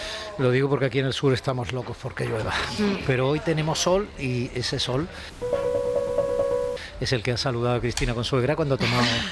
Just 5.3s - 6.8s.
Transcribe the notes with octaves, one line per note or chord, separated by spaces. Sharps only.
B4
C#5
B4
C#5
B4
C#5
B4
C#5
B4
C#5
B4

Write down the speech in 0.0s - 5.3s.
Lo digo porque aquí en el sur estamos locos porque llueva. Pero hoy tenemos sol y ese sol